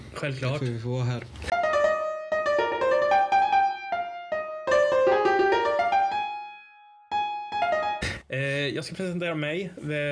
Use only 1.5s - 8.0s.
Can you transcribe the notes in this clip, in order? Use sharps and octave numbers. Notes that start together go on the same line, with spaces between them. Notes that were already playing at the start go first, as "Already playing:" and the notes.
F5
D#5
D5
D#5
D#5
D5
A#4
A#4
C5
D5
D5
G5
G5
G#5
G5
F5
D#5
C5
D5
C5
G4
G#4
G4
G4
A#4
D5
F5
G5
G#5
G#5
G#5
F5
D#5
G#5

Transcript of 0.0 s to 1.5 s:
Självklart. Tack för att vi får vara här.